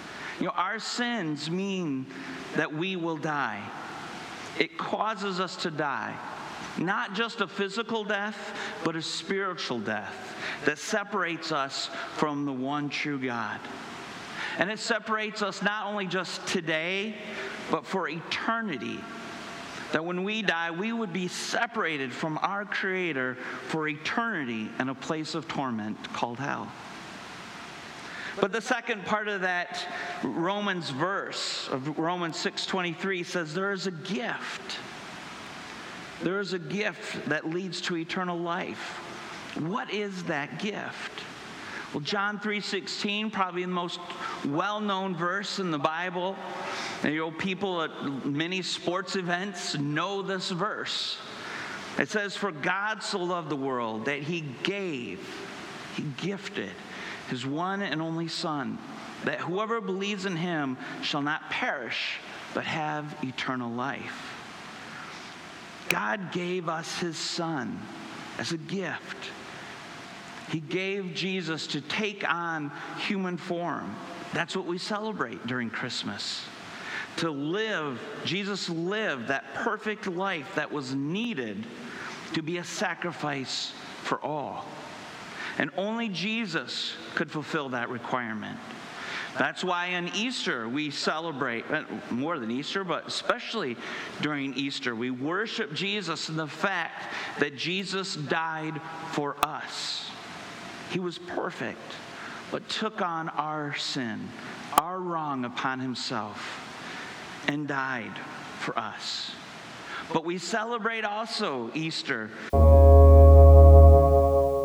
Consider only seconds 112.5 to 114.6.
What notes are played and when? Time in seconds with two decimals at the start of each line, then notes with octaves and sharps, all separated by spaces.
112.53 D#2 C#3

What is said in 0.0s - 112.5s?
You know, our sins mean that we will die. It causes us to die. Not just a physical death, but a spiritual death that separates us from the one true God. And it separates us not only just today, but for eternity. That when we die, we would be separated from our Creator for eternity in a place of torment called hell. But the second part of that Romans verse of Romans 6:23 says there is a gift. There is a gift that leads to eternal life. What is that gift? Well, John 3:16, probably the most well-known verse in the Bible. And, you know, people at many sports events know this verse. It says, "For God so loved the world that he gave, he gifted his one and only Son, that whoever believes in him shall not perish, but have eternal life. God gave us his Son as a gift. He gave Jesus to take on human form. That's what we celebrate during Christmas. To live, Jesus lived that perfect life that was needed to be a sacrifice for all. And only Jesus could fulfill that requirement. That's why on Easter we celebrate, uh, more than Easter, but especially during Easter, we worship Jesus and the fact that Jesus died for us. He was perfect, but took on our sin, our wrong upon himself, and died for us. But we celebrate also Easter